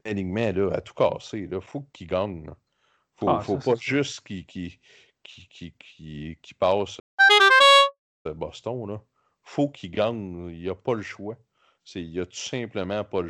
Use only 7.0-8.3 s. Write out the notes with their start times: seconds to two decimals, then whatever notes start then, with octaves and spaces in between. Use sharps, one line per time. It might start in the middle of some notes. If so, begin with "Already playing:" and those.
7.19 G5
7.29 G#4
7.40 G4
7.50 C5
7.60 C#5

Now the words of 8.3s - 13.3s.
Boston. Il faut qu'il gagne. Il n'y a pas le choix. Il n'y a tout simplement pas le